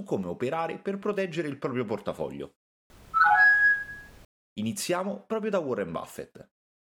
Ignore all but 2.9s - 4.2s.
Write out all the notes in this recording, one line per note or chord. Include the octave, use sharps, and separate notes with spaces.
E6
F#6
G#5
F#5
G#6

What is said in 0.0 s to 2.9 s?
come operare per proteggere il proprio portafoglio.